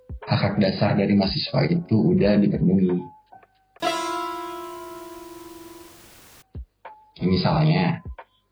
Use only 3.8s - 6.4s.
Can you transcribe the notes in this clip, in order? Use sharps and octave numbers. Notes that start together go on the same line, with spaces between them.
E4 F4 E5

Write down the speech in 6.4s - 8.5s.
Misalnya,